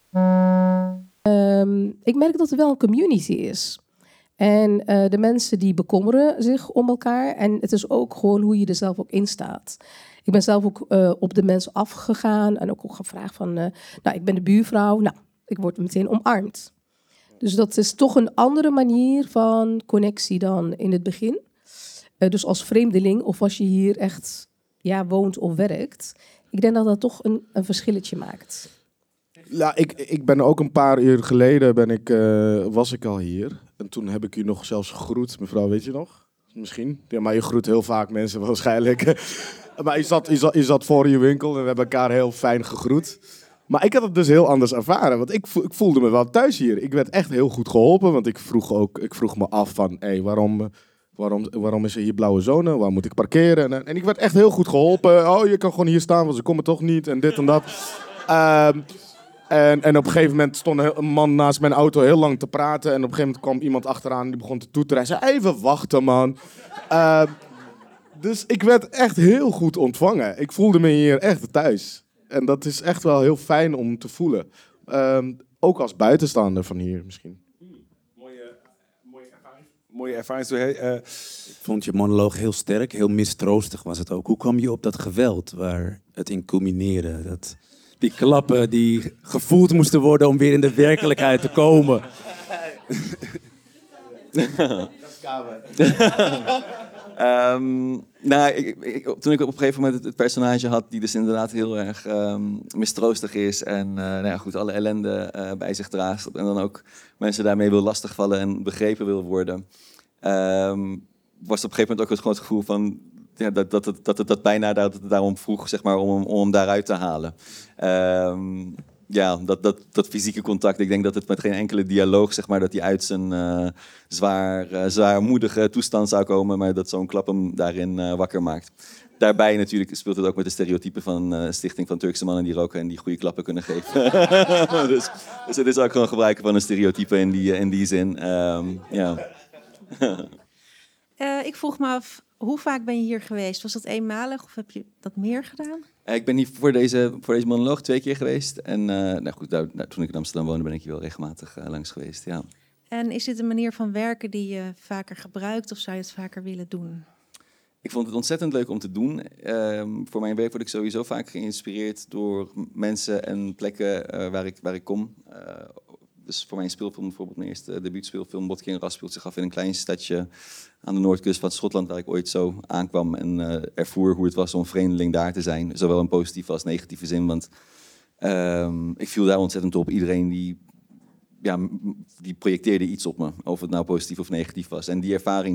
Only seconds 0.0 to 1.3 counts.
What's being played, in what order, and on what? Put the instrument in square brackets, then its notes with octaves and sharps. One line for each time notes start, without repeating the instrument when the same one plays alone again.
[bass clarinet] F#3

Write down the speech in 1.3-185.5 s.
um, ik merk dat er wel een community is. En uh, de mensen die bekommeren zich om elkaar. En het is ook gewoon hoe je er zelf ook in staat. Ik ben zelf ook uh, op de mensen afgegaan en ook, ook gevraagd van, uh, nou, ik ben de buurvrouw. Nou, ik word meteen omarmd. Dus dat is toch een andere manier van connectie dan in het begin. dus als vreemdeling of als je hier echt ja, woont of werkt. Ik denk dat dat toch een, een verschilletje maakt. Ja, ik, ik ben ook een paar uur geleden ben ik, was ik al hier. En toen heb ik u nog zelfs gegroet, mevrouw, weet je nog? Misschien. Ja, maar je groet heel vaak mensen waarschijnlijk. maar je zat, je, zat, je zat voor je winkel en we hebben elkaar heel fijn gegroet. Maar ik had het dus heel anders ervaren. Want ik, ik voelde me wel thuis hier. Ik werd echt heel goed geholpen. Want ik vroeg, ook, ik vroeg me af van... Hé, hey, waarom, waarom, waarom is er hier blauwe zone? Waar moet ik parkeren? En, en ik werd echt heel goed geholpen. Oh, je kan gewoon hier staan, want ze komen toch niet. En dit en dat. Um, en, en op een gegeven moment stond een man naast mijn auto heel lang te praten. En op een gegeven moment kwam iemand achteraan en die begon te toeteren. Hij zei, even wachten man. Uh, dus ik werd echt heel goed ontvangen. Ik voelde me hier echt thuis. En dat is echt wel heel fijn om te voelen. Uh, ook als buitenstaander van hier misschien. Mooie, mooie ervaring. Mooie ervaring. Uh, ik vond je monoloog heel sterk, heel mistroostig was het ook. Hoe kwam je op dat geweld waar het in culmineerde? Dat die klappen die gevoeld moesten worden om weer in de werkelijkheid te komen. um, nou, ik, toen ik op een gegeven moment het, het, personage had, die dus inderdaad heel erg um, mistroostig is en uh, nou ja, goed, alle ellende uh, bij zich draagt en dan ook mensen daarmee wil lastigvallen en begrepen wil worden, um, was op een gegeven moment ook het groot gevoel van ja, dat, dat, dat, dat, bijna daarom vroeg zeg maar, om, om daaruit te halen. Um, ja, dat, dat, dat fysieke contact. Ik denk dat het met geen enkele dialoog, zeg maar, dat hij uit zijn uh, zwaar, uh, zwaarmoedige toestand zou komen, maar dat zo'n klap hem daarin uh, wakker maakt. Daarbij natuurlijk speelt het ook met de stereotypen van Stichting van Turkse mannen die roken en die goede klappen kunnen geven. dus, dus het is ook gewoon gebruiken van een stereotype in die, in die zin. Um, ja. ik vroeg me af, hoe vaak ben je hier geweest? Was dat eenmalig of heb je dat meer gedaan? Ik ben hier voor deze, voor deze monoloog twee keer geweest. En uh, nou goed, daar, toen ik in Amsterdam woonde, ben ik hier wel regelmatig uh, langs geweest. Ja. En is dit een manier van werken die je vaker gebruikt of zou je het vaker willen doen? Ik vond het ontzettend leuk om te doen. Um, voor mijn werk word ik sowieso vaak geïnspireerd door mensen en plekken waar, ik, waar ik kom dus voor mijn speelfilm, bijvoorbeeld mijn eerste debuutspeelfilm, Botkin Ras, speelt zich af in een klein stadje aan de noordkust van Schotland, waar ik ooit zo aankwam en uh, ervoer hoe het was om vreemdeling daar te zijn. Zowel in positieve als negatieve zin, want um, ik viel daar ontzettend op. Iedereen die, ja, die projecteerde iets op me, of het nou positief of negatief was. En die ervaring